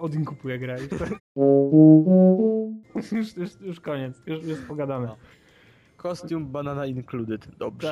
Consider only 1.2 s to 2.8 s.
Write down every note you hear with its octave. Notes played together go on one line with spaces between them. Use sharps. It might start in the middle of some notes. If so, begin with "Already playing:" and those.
C#3
D#3
F#3
A3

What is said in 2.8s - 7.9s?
już, już, już koniec, już jest pogadane. No. Kostium banana included, dobrze.